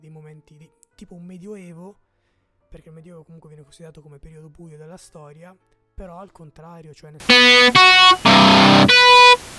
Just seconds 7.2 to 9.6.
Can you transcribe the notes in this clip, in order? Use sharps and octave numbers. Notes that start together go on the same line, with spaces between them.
B3
F#4
G2 C3
B4